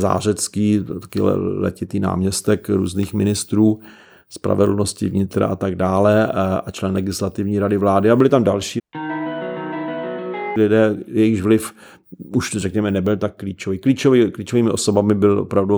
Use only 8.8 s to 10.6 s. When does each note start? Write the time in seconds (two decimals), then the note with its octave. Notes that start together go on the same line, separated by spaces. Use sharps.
8.95 D#3
9.10 E4
9.26 B3
9.42 F#3
9.56 D#3
9.73 E4
9.88 B3
10.03 F#3
10.18 F#3
10.34 G#4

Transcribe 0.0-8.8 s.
Zářecký, taky letitý náměstek různých ministrů, spravedlnosti vnitra a tak dále a člen legislativní rady vlády. A byli tam další